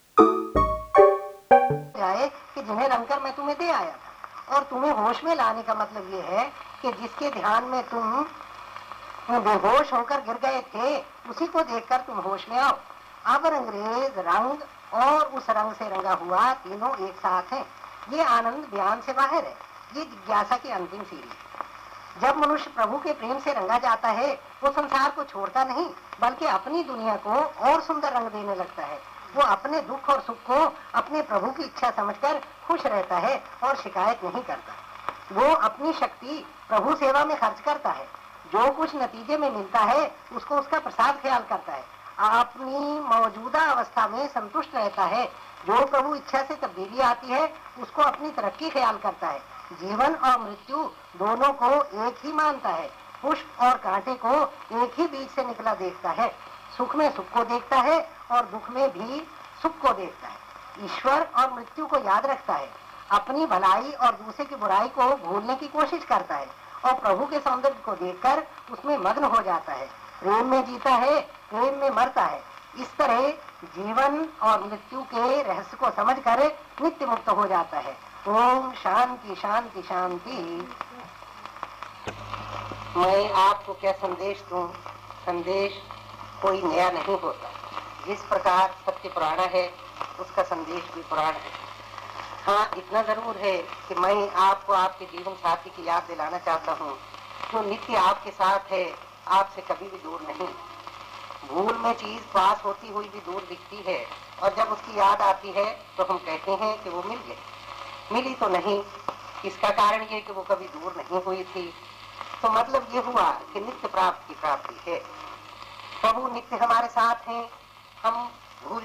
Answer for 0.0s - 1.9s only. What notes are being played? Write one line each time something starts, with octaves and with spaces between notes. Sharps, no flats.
A3 E4 F#4 A4 D6 D#6
A1 G2 D#5 C#6
G4 G#4 C#5 D5 G5 C#6
B3 C#5 G5
D3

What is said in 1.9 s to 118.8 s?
जाए कि जिन्हें रंग कर मैं तुम्हें दे आया था। और तुम्हें होश में लाने का मतलब ये है कि जिसके ध्यान में तुम बेहोश होकर गिर गए थे, उसी को देखकर तुम होश में आओ। अब अंग्रेज़ रंग और उस रंग से रंगा हुआ तीनों एक साथ है, ये आनंद बयान से बाहर है, ये जिज्ञासा की अंतिम सीढ़ी जब मनुष्य प्रभु के प्रेम से रंगा जाता है, वो संसार को छोड़ता नहीं, बल्कि अपनी दुनिया को और सुंदर रंग देने लगता है। वो अपने दुख और सुख को अपने प्रभु की इच्छा समझकर खुश रहता है और शिकायत नहीं करता। वो अपनी शक्ति प्रभु सेवा में खर्च करता है। जो कुछ नतीजे में मिलता है, उसको उसका प्रसाद ख्याल करता है। अपनी मौजूदा अवस्था में संतुष्ट रहता है। जो प्रभु इच्छा से तब्दीली आती है, उसको अपनी तरक्की ख्याल करता है। जीवन और मृत्यु दोनों को एक ही मानता है। पुष्प और कांटे को एक ही बीज से निकला देखता है। सुख में सुख को देखता है और दुख में भी सुख को देखता है। ईश्वर और मृत्यु को याद रखता है। अपनी भलाई और दूसरे की बुराई को भूलने की कोशिश करता है और प्रभु के सौंदर्य को देखकर उसमें मग्न हो जाता है। प्रेम में जीता है, प्रेम में मरता है। इस तरह जीवन और मृत्यु के रहस्य को समझकर नित्य मुक्त हो जाता है। ओम शांति शांति शांति। मैं आपको क्या संदेश दूँ? संदेश कोई नया नहीं होता। जिस प्रकार सत्य पुराना है, उसका संदेश भी पुराना है। हाँ इतना ज़रूर है कि मैं आपको आपके जीवन साथी की याद दिलाना चाहता हूँ। जो नित्य आपके साथ है, आपसे कभी भी दूर नहीं। भूल में चीज़ पास होती हुई भी दूर दिखती है, और जब उसकी याद आती है तो हम कहते हैं कि वो मिल गई मिली तो नहीं। इसका कारण ये कि वो कभी दूर नहीं हुई थी। तो मतलब ये हुआ कि नित्य प्राप्त की प्राप्ति है। प्रभु नित्य हमारे साथ हैं। हम भूल